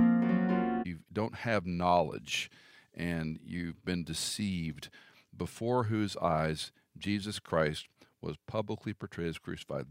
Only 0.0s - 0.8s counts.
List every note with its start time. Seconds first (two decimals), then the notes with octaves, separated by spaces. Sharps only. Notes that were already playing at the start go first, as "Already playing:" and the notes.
Already playing: F3 A#3 C4
0.22 F#2
0.29 F#3
0.49 F#2 F4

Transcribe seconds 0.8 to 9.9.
You don't have knowledge, and you've been deceived. Before whose eyes Jesus Christ was publicly portrayed as crucified.